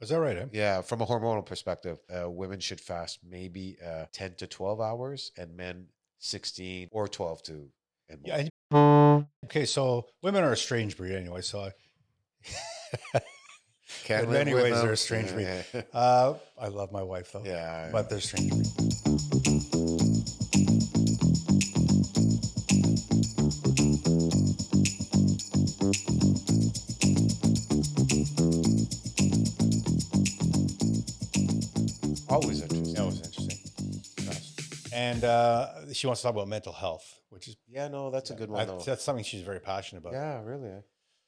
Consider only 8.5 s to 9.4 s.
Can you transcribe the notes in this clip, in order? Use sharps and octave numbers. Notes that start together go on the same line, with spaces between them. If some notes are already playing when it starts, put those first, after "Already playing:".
D3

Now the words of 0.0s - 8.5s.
Is that right? Eh? Yeah, from a hormonal perspective, uh, women should fast maybe uh, 10 to 12 hours and men 16 or 12 to and more. Yeah.